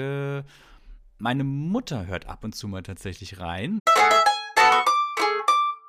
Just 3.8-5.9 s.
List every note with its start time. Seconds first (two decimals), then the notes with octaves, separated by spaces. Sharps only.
3.87 E5
3.96 A3 D4 G#4 F#5
4.11 E5
4.26 G#5
4.57 B3 F#4 A4 A5
4.72 C#6
4.87 D6
5.17 A3 E4 G#4
5.48 D6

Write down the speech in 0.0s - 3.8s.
meine Mutter hört ab und zu mal tatsächlich rein.